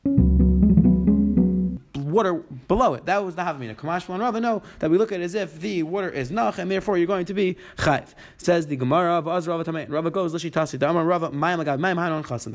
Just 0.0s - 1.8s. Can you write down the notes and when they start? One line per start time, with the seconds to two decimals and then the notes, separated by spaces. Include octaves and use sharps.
0.05 C#4
0.17 C#2 B2 F#3 B3
0.39 F#3 B3
0.62 G#3
0.69 F#3
0.77 E3 G#3
0.84 F#3 B3
1.07 G#3 C#4
1.37 F#3 B3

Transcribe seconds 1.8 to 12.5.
water below it. That was the havamina. Kamash and Rava know that we look at it as if the water is nach, and therefore you're going to be chayv. Says the Gemara of Az Rava Tamein. Rava goes lishi tasi damar Rava mayim agad mayim hanon chasen.